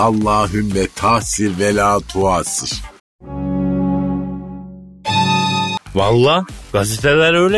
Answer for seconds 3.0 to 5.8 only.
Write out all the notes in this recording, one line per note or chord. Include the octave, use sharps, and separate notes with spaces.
C#2 F#3 C#4
G#2 C#3 F#3 A5 D#6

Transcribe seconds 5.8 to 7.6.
Valla gazeteler öyle